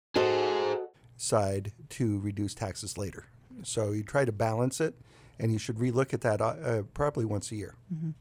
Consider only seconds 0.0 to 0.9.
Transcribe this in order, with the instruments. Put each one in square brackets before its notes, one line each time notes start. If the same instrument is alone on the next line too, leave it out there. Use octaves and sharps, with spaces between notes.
[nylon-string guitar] F#4 A4 D#5 [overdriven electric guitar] G#4 C5